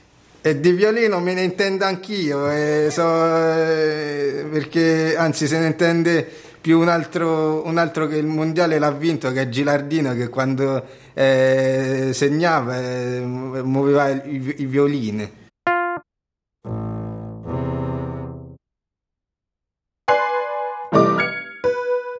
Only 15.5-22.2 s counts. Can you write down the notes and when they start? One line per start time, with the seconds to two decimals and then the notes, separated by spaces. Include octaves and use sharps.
15.67 F4
16.65 A1
17.44 E2 C3
20.08 B4 D5 G#5 C6 F#6 C7
20.92 F1 E3 G3 A3 D#5 D6
21.18 F6 G#6 C#7
21.64 B4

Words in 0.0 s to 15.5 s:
E di violino me ne intendo anch'io, eh, so, eh, perché anzi se ne intende più un altro, un altro che il mondiale l'ha vinto, che è Gilardino, che quando eh, segnava eh, muoveva i, i violini,